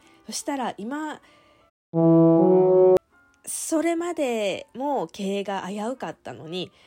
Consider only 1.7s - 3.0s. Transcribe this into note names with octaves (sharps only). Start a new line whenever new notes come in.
E3
F#3